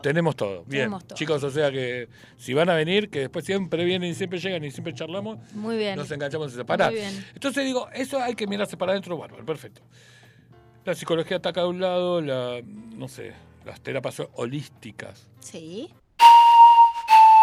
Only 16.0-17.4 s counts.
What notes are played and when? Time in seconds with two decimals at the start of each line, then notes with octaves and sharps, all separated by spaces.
16.21 A#5
17.10 A5